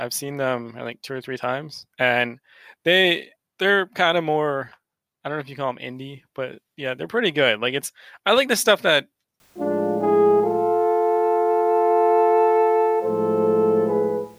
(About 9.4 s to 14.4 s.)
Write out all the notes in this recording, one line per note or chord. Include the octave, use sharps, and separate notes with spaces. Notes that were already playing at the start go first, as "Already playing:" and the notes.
A2 F3 G#3 D4 F4
E4 G#4
F4 A4
A2 F3 G#3 A4 C5
G#4 B4